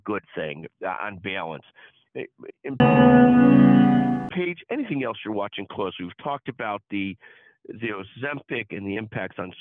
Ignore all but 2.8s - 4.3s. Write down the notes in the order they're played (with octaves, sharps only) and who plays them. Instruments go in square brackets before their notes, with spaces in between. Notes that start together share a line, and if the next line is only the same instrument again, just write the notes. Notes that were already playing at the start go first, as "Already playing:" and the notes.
Already playing: [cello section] D#2 C#3 E3 A3 [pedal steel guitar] B3
[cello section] C#3 E3 G3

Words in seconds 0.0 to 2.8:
good thing uh, on balance. And